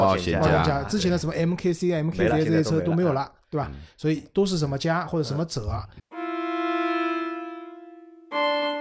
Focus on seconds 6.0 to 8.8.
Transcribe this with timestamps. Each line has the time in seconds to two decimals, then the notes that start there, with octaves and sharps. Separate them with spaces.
6.13 E4 F4
8.32 D4 C6